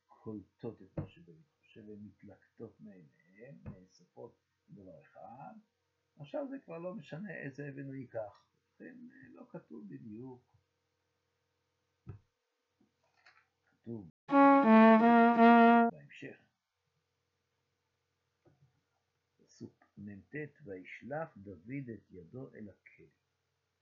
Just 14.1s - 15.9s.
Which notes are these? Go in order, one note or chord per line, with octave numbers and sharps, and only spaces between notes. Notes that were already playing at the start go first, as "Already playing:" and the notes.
C#4
A3
A#3
A#3